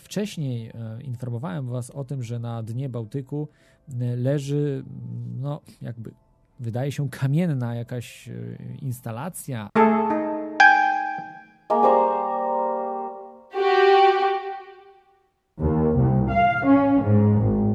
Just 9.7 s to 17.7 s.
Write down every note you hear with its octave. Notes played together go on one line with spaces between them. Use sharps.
A3 G#4 A4
D#4
G5 G#5
G#3 A#3
G3 C5 A#5 C#6
F#4 G4
D#2
C2
F5
C#4
G#2
G#1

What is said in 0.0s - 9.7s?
wcześniej informowałem Was o tym, że na dnie Bałtyku leży, no jakby wydaje się kamienna jakaś instalacja